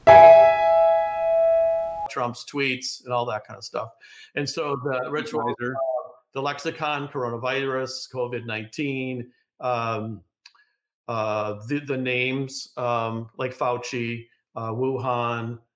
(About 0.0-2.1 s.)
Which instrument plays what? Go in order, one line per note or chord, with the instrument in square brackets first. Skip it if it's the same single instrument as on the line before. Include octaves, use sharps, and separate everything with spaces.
[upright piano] E5 G#5